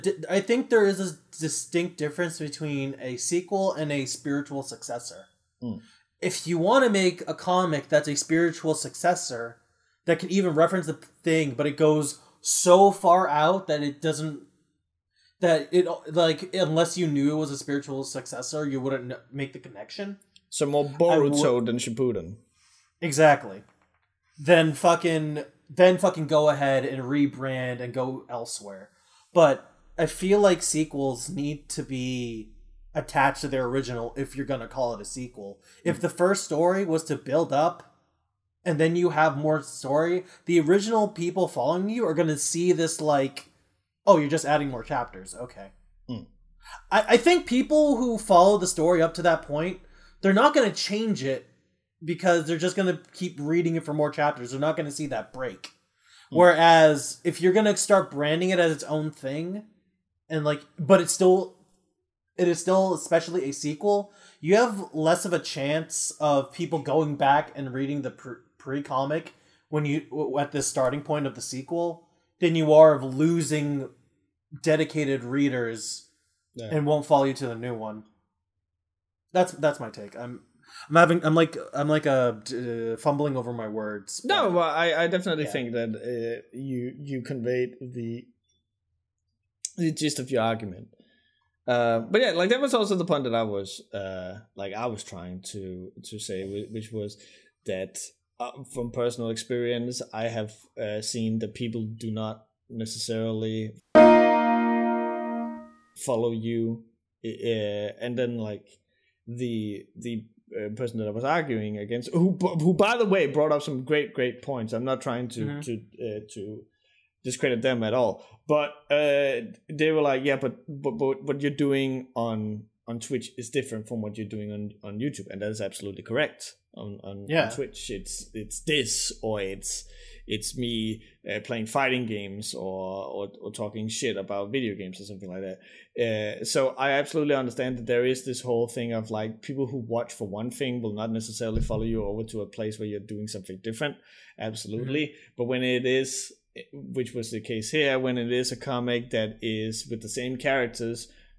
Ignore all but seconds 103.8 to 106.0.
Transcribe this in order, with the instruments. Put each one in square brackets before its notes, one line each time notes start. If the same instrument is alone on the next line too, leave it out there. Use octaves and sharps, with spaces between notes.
[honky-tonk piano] A#3 F4 [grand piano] D#4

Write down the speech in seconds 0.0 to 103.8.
di- I think there is a distinct difference between a sequel and a spiritual successor. Hmm if you want to make a comic that's a spiritual successor that can even reference the thing, but it goes so far out that it doesn't that it like unless you knew it was a spiritual successor, you wouldn't make the connection. So more Boruto than Shippuden. Exactly. Then fucking then fucking go ahead and rebrand and go elsewhere. But I feel like sequels need to be attached to their original if you're going to call it a sequel. If the first story was to build up and then you have more story, the original people following you are going to see this like, oh, you're just adding more chapters. Okay. Mm. I, I think people who follow the story up to that point, they're not going to change it because they're just going to keep reading it for more chapters. They're not going to see that break. Mm. Whereas if you're going to start branding it as its own thing, and like, but it's still it is still especially a sequel, you have less of a chance of people going back and reading the pre comic when you at this starting point of the sequel than you are of losing dedicated readers Yeah. and won't follow you to the new one. That's that's my take. I'm I'm having I'm like I'm like a uh, fumbling over my words. but- No, I, I definitely Yeah. think that uh, you you conveyed the the gist of your argument. Uh, but yeah, like that was also the point that I was uh, like I was trying to to say, which was that uh, from personal experience, I have uh, seen that people do not necessarily